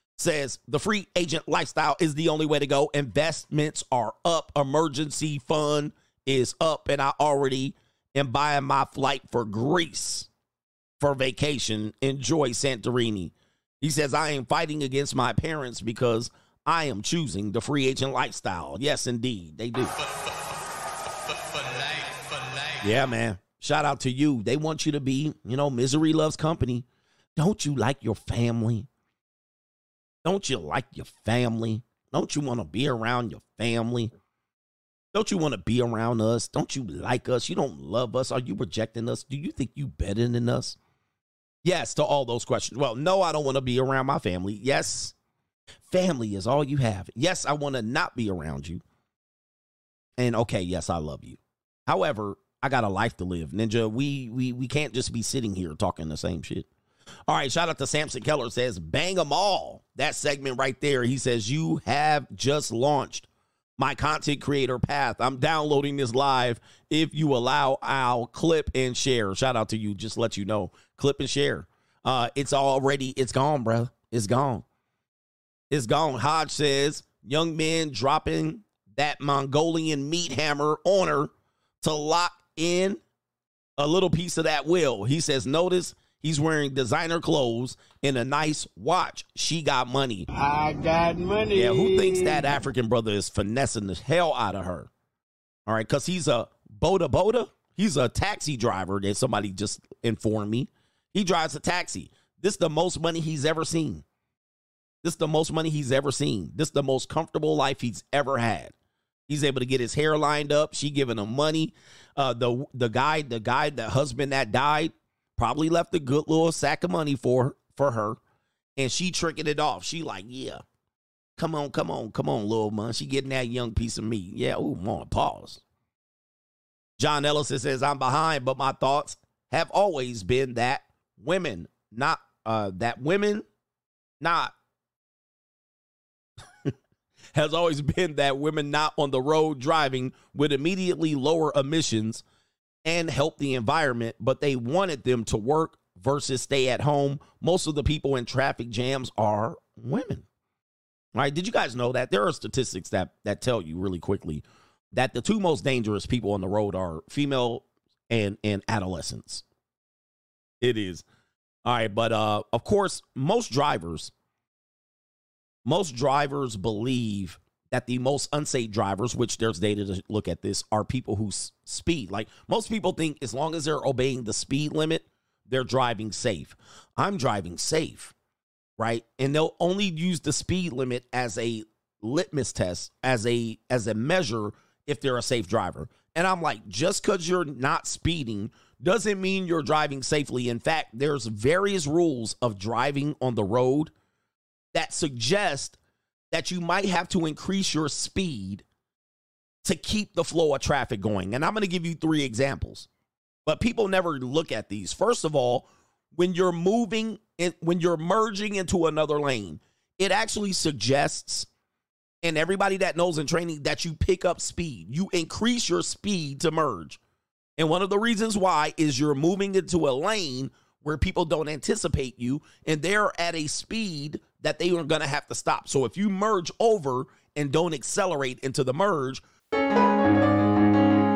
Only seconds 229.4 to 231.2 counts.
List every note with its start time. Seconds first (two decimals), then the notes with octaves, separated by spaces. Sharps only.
229.52 C#4 A4
229.70 G#3
229.76 B4
229.87 C#4
229.99 C#5
230.04 G#2
230.15 C#5
230.22 G#2 D5
230.39 G#3
230.56 G#2
230.73 C#4
230.90 G#3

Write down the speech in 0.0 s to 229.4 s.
Says the free agent lifestyle is the only way to go. Investments are up. Emergency fund is up. And I already am buying my flight for Greece for vacation. Enjoy Santorini. He says, I am fighting against my parents because I am choosing the free agent lifestyle. Yes, indeed. They do. Yeah, man. Shout out to you. They want you to be, you know, misery loves company. Don't you like your family? Don't you like your family? Don't you want to be around your family? Don't you want to be around us? Don't you like us? You don't love us? Are you rejecting us? Do you think you better than us? Yes, to all those questions. Well, no, I don't want to be around my family. Yes, family is all you have. Yes, I want to not be around you. And okay, yes, I love you. However, I got a life to live. Ninja, we we we can't just be sitting here talking the same shit. All right, shout out to Samson Keller says, bang them all. That segment right there. He says, You have just launched my content creator path. I'm downloading this live. If you allow, I'll clip and share. Shout out to you. Just let you know. Clip and share. Uh, it's already it's gone, bro. It's gone. It's gone. Hodge says young men dropping that Mongolian meat hammer on her to lock in a little piece of that will. He says, notice he's wearing designer clothes and a nice watch. She got money. I got money. Yeah, who thinks that African brother is finessing the hell out of her? All right, because he's a boda boda. He's a taxi driver that somebody just informed me. He drives a taxi. This is the most money he's ever seen. This is the most money he's ever seen. This is the most comfortable life he's ever had. He's able to get his hair lined up. She giving him money. Uh, the the guy, the guy, the husband that died, probably left a good little sack of money for for her, and she tricking it off. She like, yeah, come on, come on, come on, little man. She getting that young piece of meat. Yeah, oh, on pause. John Ellison says, I'm behind, but my thoughts have always been that women, not uh that women, not has always been that women not on the road driving would immediately lower emissions and help the environment, but they wanted them to work versus stay at home. Most of the people in traffic jams are women. Right, did you guys know that there are statistics that that tell you really quickly that the two most dangerous people on the road are female and and adolescents. It is. All right, but uh of course, most drivers most drivers believe that the most unsafe drivers, which there's data to look at this, are people who speed. Like most people think as long as they're obeying the speed limit, they're driving safe. I'm driving safe, right? And they'll only use the speed limit as a litmus test, as a as a measure if they're a safe driver. And I'm like, just because you're not speeding doesn't mean you're driving safely. In fact, there's various rules of driving on the road that suggest that you might have to increase your speed to keep the flow of traffic going. And I'm going to give you three examples. But people never look at these. First of all, when you're moving in, when you're merging into another lane, it actually suggests and everybody that knows in training that you pick up speed. You increase your speed to merge. And one of the reasons why is you're moving into a lane where people don't anticipate you and they're at a speed that they are going to have to stop. So if you merge over and don't accelerate into the merge,